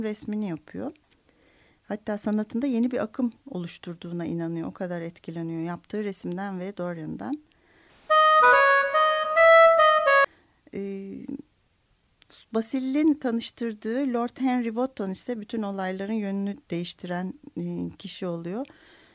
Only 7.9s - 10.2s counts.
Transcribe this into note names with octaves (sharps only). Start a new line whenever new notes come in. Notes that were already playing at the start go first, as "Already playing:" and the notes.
D#5
B4
C#5
D#5
E5
D#5
C#5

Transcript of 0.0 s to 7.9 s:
resmini yapıyor. Hatta sanatında yeni bir akım oluşturduğuna inanıyor. O kadar etkileniyor yaptığı resimden ve Dorian'dan.